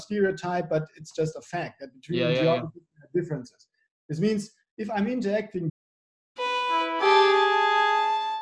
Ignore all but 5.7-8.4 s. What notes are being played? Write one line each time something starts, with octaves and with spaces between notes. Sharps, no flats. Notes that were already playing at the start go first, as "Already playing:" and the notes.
B4
E4
G4 G#4 A5
A5